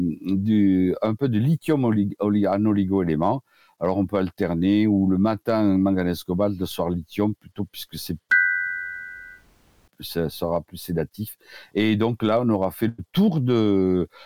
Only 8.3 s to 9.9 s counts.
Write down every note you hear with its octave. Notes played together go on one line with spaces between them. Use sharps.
F#6 G6 B6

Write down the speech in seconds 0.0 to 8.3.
du, un peu de lithium en oligo-éléments. Alors on peut alterner ou le matin manganèse cobalt, le soir lithium plutôt puisque c'est